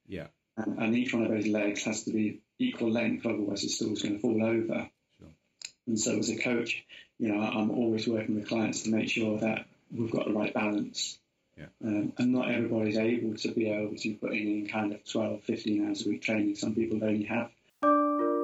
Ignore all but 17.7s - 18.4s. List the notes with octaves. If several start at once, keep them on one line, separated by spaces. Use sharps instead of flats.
D4 D5 D6
F4 A#4 D5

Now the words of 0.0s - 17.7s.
yeah And, and each one of those legs has to be equal length, otherwise the stool's going to fall over. Sure. And so as a coach, you know, I'm always working with clients to make sure that we've got the right balance. Yeah. Um, and not everybody's able to be able to put in kind of 12, 15 hours a week training. Some people only have